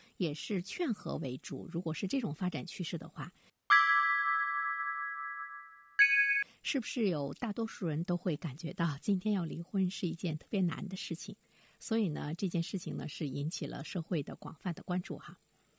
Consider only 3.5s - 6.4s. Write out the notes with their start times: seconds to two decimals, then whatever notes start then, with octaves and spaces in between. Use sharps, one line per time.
3.70 D6 E6 G#6 B6
5.99 G#6 C#7 D#7